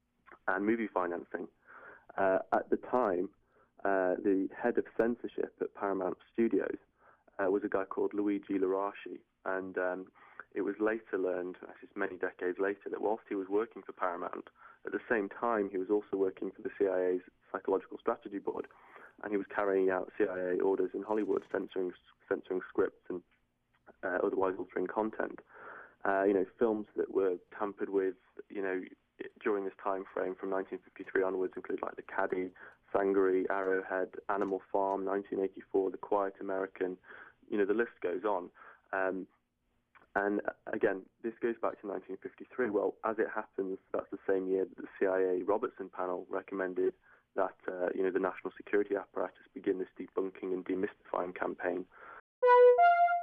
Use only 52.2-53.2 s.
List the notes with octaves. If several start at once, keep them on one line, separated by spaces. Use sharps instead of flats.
B4
F5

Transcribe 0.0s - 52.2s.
and movie financing. Uh, at the time, uh, the head of censorship at Paramount Studios uh, was a guy called Luigi Luraschi. And um, it was later learned, this is many decades later, that whilst he was working for Paramount, at the same time he was also working for the CIA's Psychological Strategy Board, and he was carrying out CIA orders in Hollywood, censoring censoring scripts and uh, otherwise altering content. Uh, you know, films that were tampered with, you know, during this time frame from 1953 onwards include like The Caddy, Sangaree, Arrowhead, Animal Farm, 1984, The Quiet American. You know, the list goes on. Um, and again, this goes back to 1953. Well, as it happens, that's the same year that the CIA Robertson panel recommended that uh, you know the national security apparatus begin this debunking and demystifying campaign